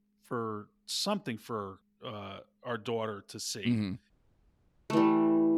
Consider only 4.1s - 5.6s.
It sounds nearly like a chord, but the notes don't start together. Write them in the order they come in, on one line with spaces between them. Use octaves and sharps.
A3 E3 G3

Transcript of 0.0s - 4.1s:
for something for uh, our daughter to see. Mhm.